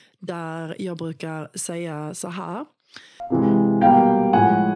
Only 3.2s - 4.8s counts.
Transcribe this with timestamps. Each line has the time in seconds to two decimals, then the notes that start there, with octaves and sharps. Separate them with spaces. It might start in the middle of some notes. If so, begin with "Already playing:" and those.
Already playing: F5
3.30 C3 E3 G#3
3.81 B2 G3 A#3 F5 G5
4.33 A2 F3 G#3 F#5 G#5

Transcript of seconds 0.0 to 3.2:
där jag brukar säga så här.